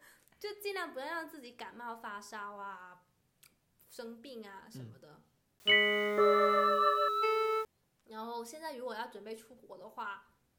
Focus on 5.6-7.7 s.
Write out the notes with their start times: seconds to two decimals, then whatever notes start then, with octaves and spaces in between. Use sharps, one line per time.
5.67 G#3 B6 C#7 F#7
6.18 G#4 D5 E6
7.23 A4